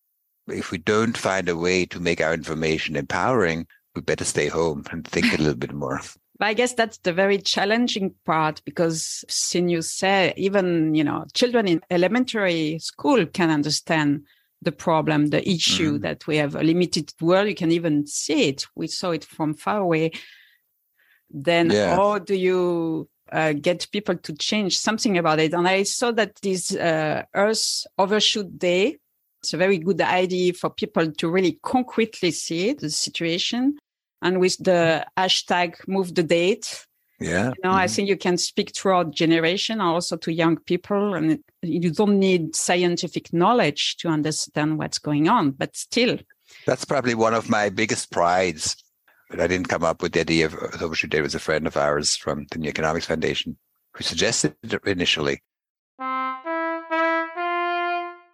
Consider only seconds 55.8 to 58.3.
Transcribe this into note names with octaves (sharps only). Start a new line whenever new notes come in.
C4
E4
E4
F4